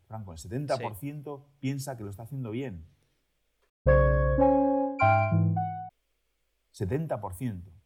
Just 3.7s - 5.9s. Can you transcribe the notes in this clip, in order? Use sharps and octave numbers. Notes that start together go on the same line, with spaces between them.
B1 C#3 C5 D5 C#6 G#6
C#4 C5 C#5 G#5
G#2 E5 G5 C6 F6 D7
G#2 E3
F#5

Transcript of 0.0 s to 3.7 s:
Franco, el 70% piensa que lo está haciendo bien.